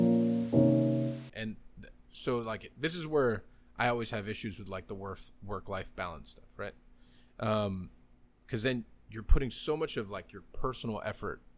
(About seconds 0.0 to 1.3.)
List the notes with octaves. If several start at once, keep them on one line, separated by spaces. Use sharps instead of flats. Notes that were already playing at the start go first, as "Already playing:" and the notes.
Already playing: A#2 F3 A#3 C#4
C3 D#3 A#3 C#4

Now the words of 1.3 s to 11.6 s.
And th- so, like, this is where I always have issues with like the work work life balance stuff, right? Um, because then you're putting so much of like your personal effort